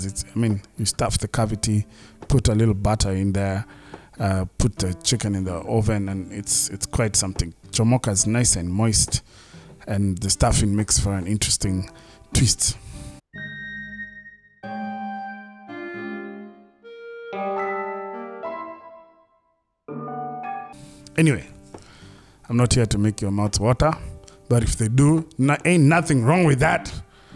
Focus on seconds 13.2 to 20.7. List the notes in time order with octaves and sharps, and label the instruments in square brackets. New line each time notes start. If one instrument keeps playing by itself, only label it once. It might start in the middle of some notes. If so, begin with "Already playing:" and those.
[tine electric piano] G1 G#3 G6 [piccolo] A#6
[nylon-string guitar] G#3 C#5 [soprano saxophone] G5
[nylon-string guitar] G#3
[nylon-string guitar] D4 [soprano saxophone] F4
[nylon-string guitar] G#3 C#4 G4
[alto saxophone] A#4
[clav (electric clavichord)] G3 [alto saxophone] G#3
[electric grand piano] A5 E6 B6
[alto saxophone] A#3
[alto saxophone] E4 [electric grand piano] E5 B5 C6
[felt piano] D3 A#3 B3 [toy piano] A4
[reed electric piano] F#5
[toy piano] G5 [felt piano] D6 G#6 D#7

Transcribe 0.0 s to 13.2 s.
It's i mean you stuff the cavity put a little butter in there uh, put the chicken in the oven and it's it's quite something. Chomoka is nice and moist and the stuffing makes for an interesting twist.